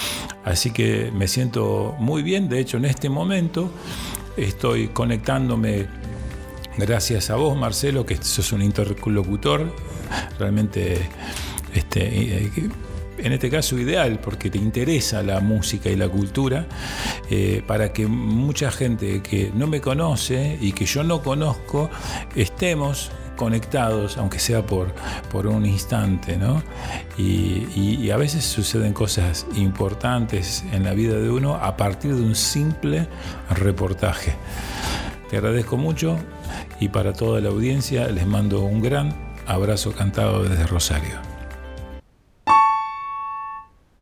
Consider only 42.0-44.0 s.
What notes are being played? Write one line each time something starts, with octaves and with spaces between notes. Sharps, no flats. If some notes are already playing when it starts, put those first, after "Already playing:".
A5 C#6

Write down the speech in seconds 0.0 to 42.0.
Así que me siento muy bien, de hecho en este momento estoy conectándome gracias a vos, Marcelo, que sos un interlocutor realmente este, eh, en este caso ideal, porque te interesa la música y la cultura, eh, para que mucha gente que no me conoce y que yo no conozco, estemos conectados, aunque sea por, por un instante, ¿no? Y, y, a veces suceden cosas importantes en la vida de uno a partir de un simple reportaje. Te agradezco mucho y para toda la audiencia les mando un gran abrazo cantado desde Rosario.